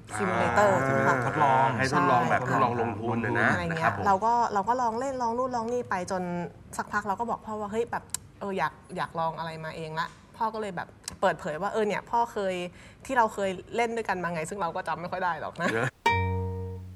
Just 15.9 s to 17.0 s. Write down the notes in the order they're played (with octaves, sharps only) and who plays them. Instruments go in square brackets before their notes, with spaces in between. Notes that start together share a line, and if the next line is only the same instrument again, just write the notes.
[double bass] F#2 [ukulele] A#4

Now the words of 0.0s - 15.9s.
simulator อ่าทดลองให้ทดลองแบบใช่ทดลองลงทุนนะนะอะไรนะเงี้ยครับผมเราก็เราก็ลองเล่นลองนู่นลองนี่ไปจนสักพักเราก็บอกพ่อว่าเฮ้ยแบบเอออยากอยากลองอะไรมาเองละพ่อก็เลยแบบเปิดเผยว่าเออเนี่ยพ่อเคยที่เราเคยเล่นด้วยกันมาไง ซึ่งเราก็จำไม่ค่อยได้หรอกนะ